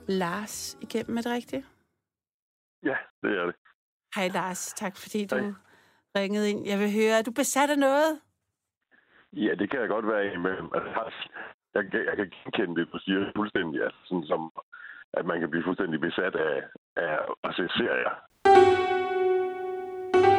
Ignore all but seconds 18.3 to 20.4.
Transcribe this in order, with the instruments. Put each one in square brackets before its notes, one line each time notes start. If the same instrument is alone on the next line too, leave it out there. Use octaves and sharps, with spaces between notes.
[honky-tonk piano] G4
F#4
F#4
G4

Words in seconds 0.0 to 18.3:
Lars igennem, er det rigtigt? Ja, det er det. Hej Lars, tak fordi du Hej. ringede ind. Jeg vil høre, er du besat af noget? Ja, det kan jeg godt være imellem. Altså, jeg, jeg kan genkende det, du siger fuldstændig. Altså, sådan som, at man kan blive fuldstændig besat af, af at se serier,